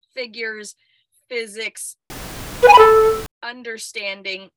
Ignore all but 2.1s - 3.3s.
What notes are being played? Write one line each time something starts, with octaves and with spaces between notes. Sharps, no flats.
B4
G#5
B5
A4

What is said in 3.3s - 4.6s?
understanding.